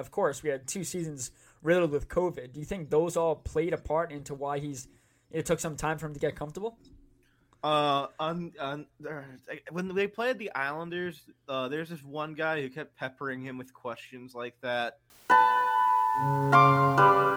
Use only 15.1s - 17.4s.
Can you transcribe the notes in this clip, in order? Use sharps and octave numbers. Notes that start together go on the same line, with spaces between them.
B4 A5
C#3
F5 C6 D6
G3 B4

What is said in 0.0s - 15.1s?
Of course, we had two seasons riddled with COVID. Do you think those all played a part into why he's it took some time for him to get comfortable? Uh, on, on when they played the Islanders, uh, there's this one guy who kept peppering him with questions like that.